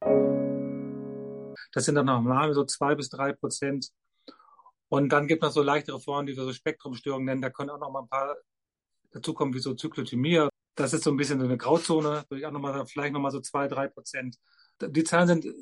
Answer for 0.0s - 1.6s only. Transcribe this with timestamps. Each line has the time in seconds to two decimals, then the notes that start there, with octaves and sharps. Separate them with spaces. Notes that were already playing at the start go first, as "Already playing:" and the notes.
0.02 D#5
0.05 C#3 G#3 B3 C#5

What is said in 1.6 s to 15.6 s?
das sind dann nochmal so zwei bis drei Prozent. Und dann gibt es noch so leichtere Formen, die wir so Spektrumstörungen nennen. Da können auch noch mal ein paar dazukommen, wie so Zyklothymie. Das ist so ein bisschen so eine Grauzone, würde ich auch noch mal, vielleicht noch mal so zwei, drei Prozent. Die Zahlen sind